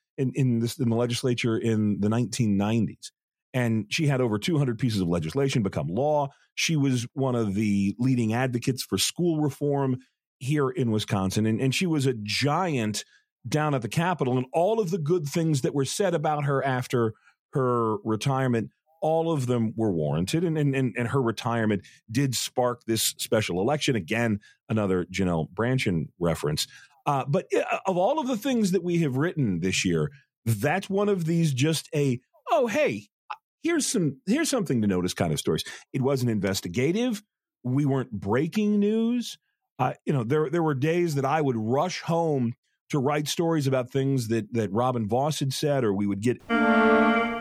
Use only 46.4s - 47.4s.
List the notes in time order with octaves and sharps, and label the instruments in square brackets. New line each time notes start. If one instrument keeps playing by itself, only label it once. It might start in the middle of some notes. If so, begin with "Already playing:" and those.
[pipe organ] A3 D4 [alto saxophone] A#3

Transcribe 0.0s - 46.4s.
in, in, this, in the legislature in the 1990s. And she had over 200 pieces of legislation become law. She was one of the leading advocates for school reform here in Wisconsin. And, and she was a giant down at the Capitol. And all of the good things that were said about her after her retirement all of them were warranted, and, and, and her retirement did spark this special election. Again, another Janel Brandtjen reference. Uh, but uh, of all of the things that we have written this year, that's one of these just a oh hey here's some here's something to notice kind of stories. It wasn't investigative. We weren't breaking news. You know, there there were days that I would rush home to write stories about things that that Robin Vos had said, or we would get